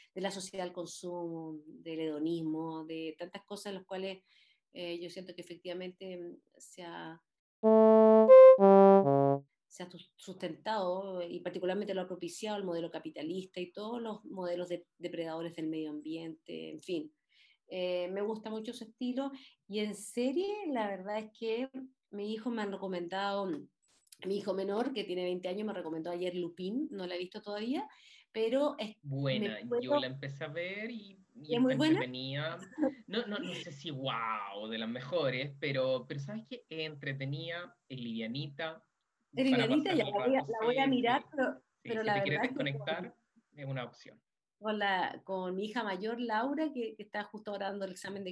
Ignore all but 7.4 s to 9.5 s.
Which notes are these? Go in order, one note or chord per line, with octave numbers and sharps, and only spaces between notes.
A3
C5
G3
C#3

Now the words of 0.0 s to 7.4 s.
de la sociedad al consumo, del hedonismo, de tantas cosas en las cuales eh, yo siento que efectivamente mm, se ha,